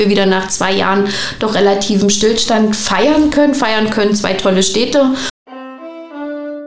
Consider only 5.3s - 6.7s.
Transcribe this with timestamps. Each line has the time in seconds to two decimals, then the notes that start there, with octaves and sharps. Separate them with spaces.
5.48 C4
5.81 E4
6.13 D4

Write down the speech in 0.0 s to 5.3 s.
wir wieder nach zwei Jahren doch relativem Stillstand feiern können, feiern können zwei tolle Städte